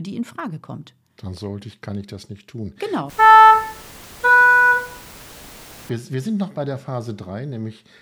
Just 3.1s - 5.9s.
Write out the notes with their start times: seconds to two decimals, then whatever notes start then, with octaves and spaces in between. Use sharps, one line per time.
3.19 A4
4.24 B4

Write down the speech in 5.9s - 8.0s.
Wir, wir sind noch bei der Phase 3, nämlich